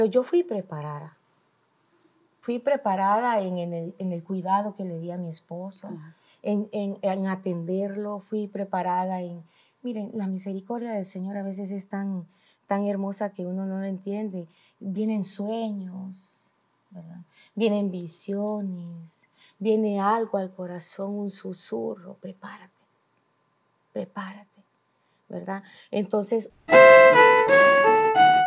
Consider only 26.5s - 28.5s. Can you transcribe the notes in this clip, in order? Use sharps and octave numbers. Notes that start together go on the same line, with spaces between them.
C5 E5
A4 B4
C#5
A4
F#5